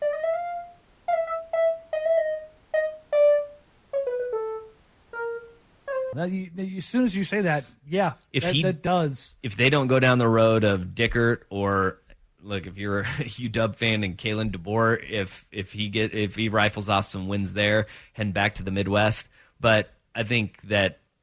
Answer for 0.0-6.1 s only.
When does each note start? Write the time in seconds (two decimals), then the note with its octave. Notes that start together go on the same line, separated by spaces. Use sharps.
0.02 D5
0.13 D#5
0.23 E5
0.33 F5
1.08 F5
1.13 E5
1.27 E5
1.53 E5
1.93 D#5
2.05 E5
2.17 D#5
2.74 D#5
3.13 D5
3.93 C#5
4.07 B4
4.20 B4
4.33 A4
5.13 A#4
5.88 C#5
5.93 C5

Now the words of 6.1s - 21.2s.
that- you- you- as soon as you say that, yeah, If that, he- that does. if they don't go down the road of Dickert or like if you're a UW fan and Kalen DeBoer, if if he get if he rifles off some wins there, heading back to the Midwest. But I think that